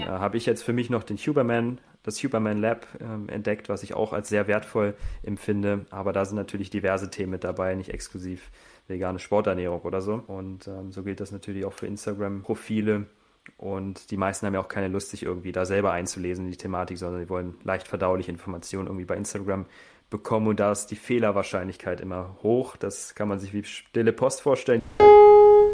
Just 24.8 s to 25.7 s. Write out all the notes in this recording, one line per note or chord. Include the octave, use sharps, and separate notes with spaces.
G#4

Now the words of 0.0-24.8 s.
ja. äh, habe ich jetzt für mich noch den Huberman, das Huberman Lab ähm, entdeckt, was ich auch als sehr wertvoll empfinde. Aber da sind natürlich diverse Themen mit dabei, nicht exklusiv vegane Sporternährung oder so. Und ähm, so gilt das natürlich auch für Instagram-Profile. Und die meisten haben ja auch keine Lust, sich irgendwie da selber einzulesen in die Thematik, sondern sie wollen leicht verdauliche Informationen irgendwie bei Instagram bekommen. Und da ist die Fehlerwahrscheinlichkeit immer hoch. Das kann man sich wie stille Post vorstellen.